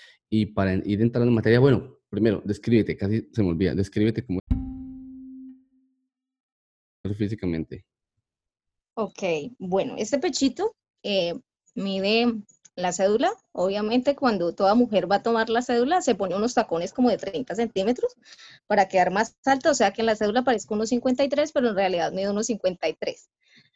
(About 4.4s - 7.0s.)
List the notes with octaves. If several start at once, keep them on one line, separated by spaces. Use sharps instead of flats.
C4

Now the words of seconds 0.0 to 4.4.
Y para ir entrando en materia, bueno, primero, descríbete, casi se me olvida, descríbete cómo